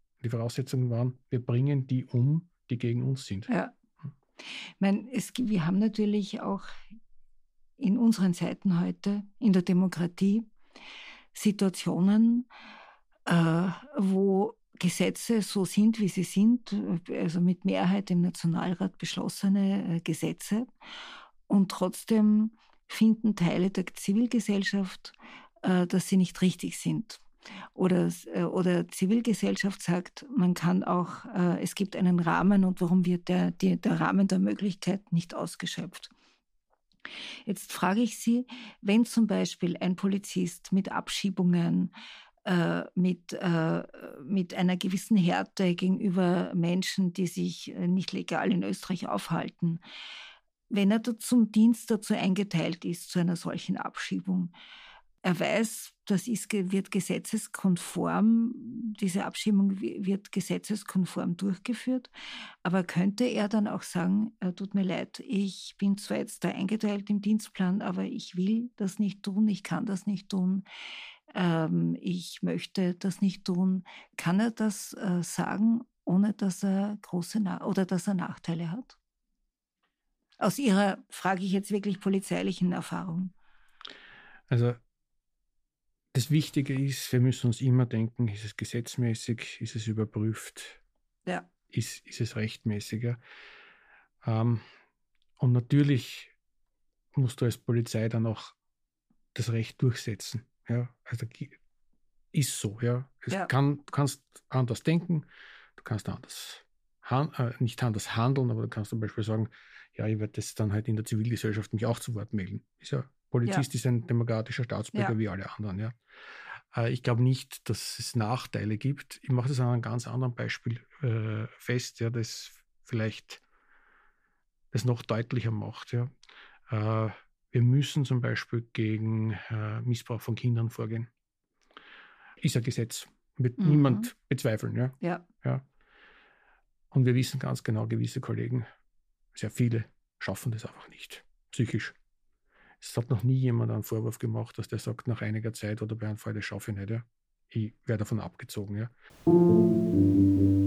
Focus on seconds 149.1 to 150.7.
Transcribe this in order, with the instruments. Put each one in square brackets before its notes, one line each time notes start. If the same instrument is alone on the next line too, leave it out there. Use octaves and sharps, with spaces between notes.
[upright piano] F3
A2
F3
G2
G2
G2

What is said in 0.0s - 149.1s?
Die Voraussetzungen waren, wir bringen die um, die gegen uns sind. Ja. Ich meine, es, wir haben natürlich auch in unseren Zeiten heute, in der Demokratie, Situationen, äh, wo Gesetze so sind, wie sie sind, also mit Mehrheit im Nationalrat beschlossene äh, Gesetze. Und trotzdem finden Teile der Zivilgesellschaft, äh, dass sie nicht richtig sind. Oder, äh, oder Zivilgesellschaft sagt, man kann auch, es gibt einen Rahmen und warum wird der, der Rahmen der Möglichkeit nicht ausgeschöpft? Jetzt frage ich Sie, wenn zum Beispiel ein Polizist mit Abschiebungen, mit, äh, mit einer gewissen Härte gegenüber Menschen, die sich nicht legal in Österreich aufhalten, wenn er zum Dienst dazu eingeteilt ist, zu einer solchen Abschiebung, er weiß, das ist, wird gesetzeskonform, diese Abschiebung wird gesetzeskonform durchgeführt. Aber könnte er dann auch sagen, äh, tut mir leid, ich bin zwar jetzt da eingeteilt im Dienstplan, aber ich will das nicht tun, ich kann das nicht tun, ähm, ich möchte das nicht tun. Kann er das äh, sagen, ohne dass er große Na oder dass er Nachteile hat? Aus Ihrer, frage ich jetzt wirklich polizeilichen Erfahrung. Also das Wichtige ist, wir müssen uns immer denken, ist es gesetzmäßig, ist es überprüft, ja. ist, ist es rechtmäßiger. Ähm, und natürlich musst du als Polizei dann auch das Recht durchsetzen. Ja, also ist so. Ja, es ja. Kann, du kannst anders denken, du kannst anders äh, nicht anders handeln, aber du kannst zum Beispiel sagen, ja, ich werde das dann halt in der Zivilgesellschaft mich auch zu Wort melden. Ist ja Polizist ja. ist ein demokratischer Staatsbürger ja. wie alle anderen. Ja. Äh, ich glaube nicht, dass es Nachteile gibt. Ich mache das an einem ganz anderen Beispiel äh, fest, ja, das vielleicht das noch deutlicher macht. Ja. Äh, wir müssen zum Beispiel gegen äh, Missbrauch von Kindern vorgehen. Ist ein Gesetz. Wird mhm. niemand bezweifeln. Ja? Ja. ja. Und wir wissen ganz genau, gewisse Kollegen, sehr viele, schaffen das einfach nicht. Psychisch. Es hat noch nie jemand einen Vorwurf gemacht, dass der sagt, nach einiger Zeit oder bei einem Fall, das schaffe ich nicht, ja. Ich werde davon abgezogen, ja.